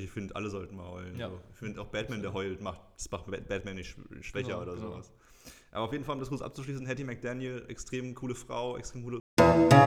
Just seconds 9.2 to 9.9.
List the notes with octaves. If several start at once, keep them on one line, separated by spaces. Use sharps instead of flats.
E2
C#3